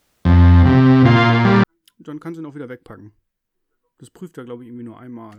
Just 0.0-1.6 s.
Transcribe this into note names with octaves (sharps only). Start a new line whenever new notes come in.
F2
C3
A#2 F4
G3